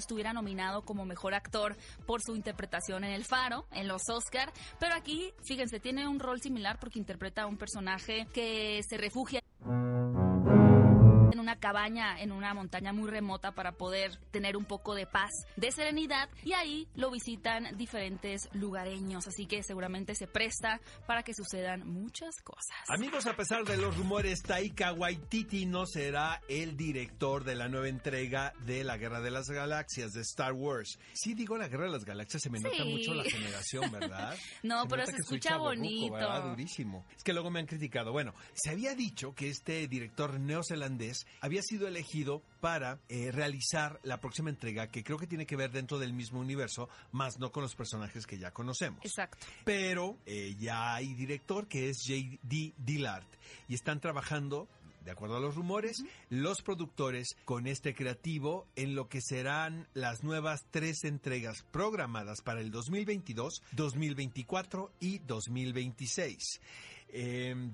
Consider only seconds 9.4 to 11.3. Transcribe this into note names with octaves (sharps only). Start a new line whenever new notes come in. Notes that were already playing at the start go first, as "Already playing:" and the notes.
B2
F#2
E2 G#2 C3 G#3
A#1 A2